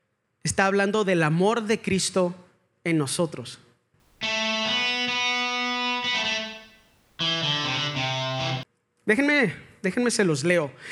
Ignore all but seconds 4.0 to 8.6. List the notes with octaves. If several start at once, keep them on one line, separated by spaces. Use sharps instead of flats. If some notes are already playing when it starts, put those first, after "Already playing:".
A3
B3
B3
B3
A3
A3
E3
D3
C3
D3
C3
E3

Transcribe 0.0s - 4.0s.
está hablando del amor de Cristo en nosotros.